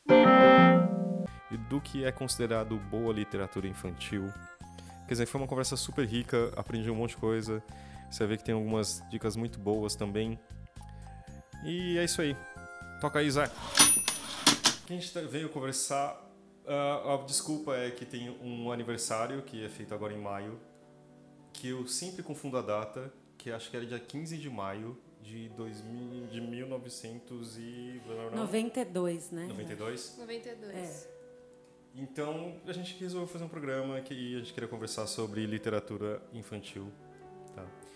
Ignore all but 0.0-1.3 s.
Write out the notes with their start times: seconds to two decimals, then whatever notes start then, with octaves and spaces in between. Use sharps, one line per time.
0.08 A#3 D4 G4 C5
0.24 G3 C4
0.40 A#3 G4 C5
0.57 F3